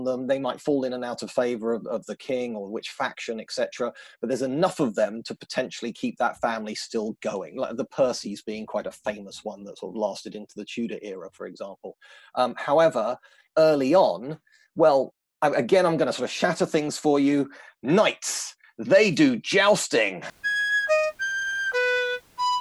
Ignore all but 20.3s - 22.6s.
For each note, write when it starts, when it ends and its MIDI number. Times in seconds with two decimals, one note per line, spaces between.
20.44 20.86 92
20.88 21.08 75
21.19 21.70 91
21.72 22.14 71
22.38 22.56 83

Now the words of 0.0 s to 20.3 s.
them. They might fall in and out of favor of, of the king or which faction, etc. But there's enough of them to potentially keep that family still going. Like the Percys being quite a famous one that sort of lasted into the Tudor era, for example. Um, however, early on, well, again, I'm going to sort of shatter things for you. Knights they do jousting.